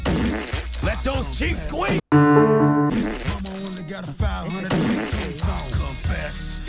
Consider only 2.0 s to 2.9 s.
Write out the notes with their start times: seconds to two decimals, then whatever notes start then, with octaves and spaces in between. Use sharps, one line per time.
2.12 D3
2.36 A3
2.60 D3